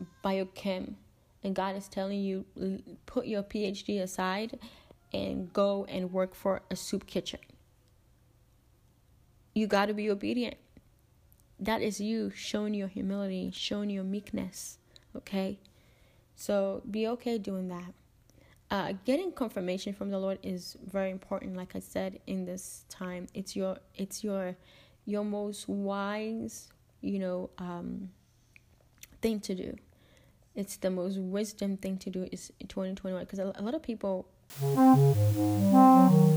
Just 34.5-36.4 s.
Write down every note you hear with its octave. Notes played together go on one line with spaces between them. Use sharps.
C#3
C4
C#3
G#2
G#2
G3
C4
F#3
D#3